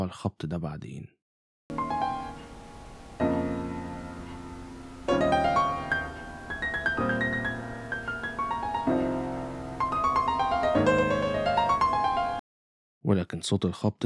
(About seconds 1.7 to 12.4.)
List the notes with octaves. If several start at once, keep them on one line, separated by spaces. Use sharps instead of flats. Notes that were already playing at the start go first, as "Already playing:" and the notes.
Already playing: D#3 A#3 C#4
C6
G#5
G5
F2 C#3 F3 A#3 D#5
D#2 C#3 G3 C4 F4 C#5
D#5
G5
F5
C#6
G6
G#6
A#6
G#6
G6
A#2 G3 C4 D#6
G6
A#6
A#6
G#6
G6
F6
G#6
C#6
A#5
G#5
A#5
C2 C3 F3 C4 D#4
C6
D#6
C#6
C6
A#5
G5
F5
D#5
G#2 D#3 A#3 C#5
C5
C5
C#5
C#5
D#5
F5
A#5
C#6
C6
G#5
G5
F5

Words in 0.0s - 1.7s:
الخبط ده بعدين.